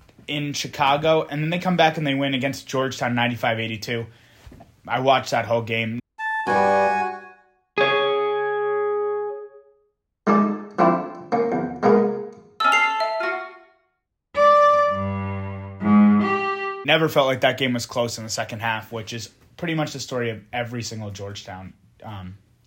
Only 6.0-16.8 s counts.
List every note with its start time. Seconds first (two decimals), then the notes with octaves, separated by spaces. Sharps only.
6.19 A5
6.47 G2 G3 F#4 G#5
7.78 G#4 C#5
10.27 G#3 A3 D#4 G#4 A4 D5
10.79 F3 A3 C4 D4 E4
11.32 A#3 C#4
11.52 E2
11.83 G#3 A#3 B3 G#4 A#4
12.60 C#4 A4 E6
12.72 A4 C7 F7
13.00 E5
13.20 F4 F#4
14.36 D5
14.91 G2
15.81 G#2
16.22 G4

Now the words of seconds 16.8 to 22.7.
Never felt like that game was close in the second half, which is pretty much the story of every single Georgetown um,